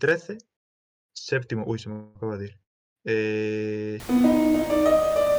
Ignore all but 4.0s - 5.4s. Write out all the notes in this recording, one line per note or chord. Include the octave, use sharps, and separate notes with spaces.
B3
D#4
D#4
D5
D#5
D5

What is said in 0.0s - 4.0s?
13. Séptimo, uy, se me acaba de ir. Eh,